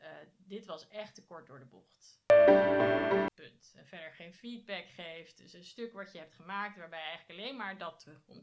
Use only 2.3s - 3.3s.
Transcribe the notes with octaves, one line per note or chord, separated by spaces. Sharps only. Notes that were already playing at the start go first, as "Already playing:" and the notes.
Already playing: A2 D5
G3 D4 G4
A2
G3